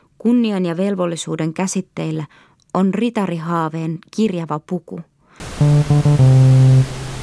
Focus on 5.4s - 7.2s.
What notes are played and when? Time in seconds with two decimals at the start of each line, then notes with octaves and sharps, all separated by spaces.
5.61 D3
5.90 D3
6.05 D3
6.19 C3